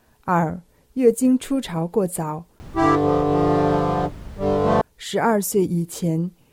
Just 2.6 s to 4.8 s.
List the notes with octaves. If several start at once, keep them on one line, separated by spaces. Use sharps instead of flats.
G2 D3 E4 G4
F3 A3
F3
G2 D3 G3
F3 A3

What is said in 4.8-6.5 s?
十二岁以前。